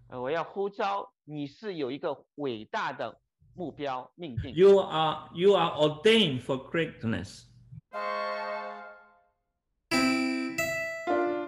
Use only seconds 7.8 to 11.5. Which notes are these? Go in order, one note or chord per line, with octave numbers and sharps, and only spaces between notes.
G#3 C5 D#5 F5 A5 C#6
C4 E4
E5
D4 F4